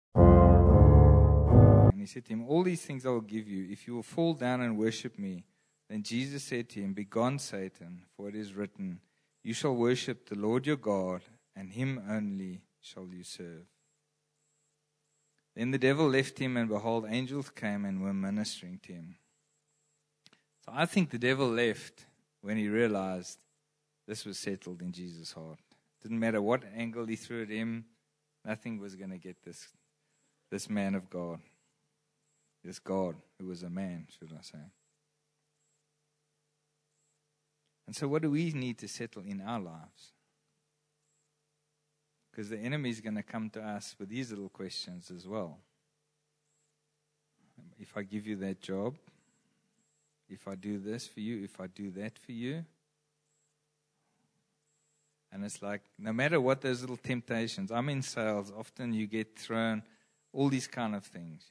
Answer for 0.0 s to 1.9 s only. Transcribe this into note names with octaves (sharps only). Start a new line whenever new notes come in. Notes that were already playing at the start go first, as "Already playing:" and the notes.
C2 F2
D2 G#2
G#1 B2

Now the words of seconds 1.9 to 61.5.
And he said to him, All these things I will give you if you will fall down and worship me. Then Jesus said to him, Begone, Satan, for it is written, You shall worship the Lord your God, and him only shall you serve. Then the devil left him, and behold, angels came and were ministering to him. So I think the devil left when he realized this was settled in Jesus' heart. Didn't matter what angle he threw at him, nothing was going to get this this man of God, this God who was a man, should I say. And so, what do we need to settle in our lives? Because the enemy is going to come to us with these little questions as well. If I give you that job, if I do this for you, if I do that for you, And it's like, no matter what those little temptations, I'm in sales, often you get thrown all these kind of things.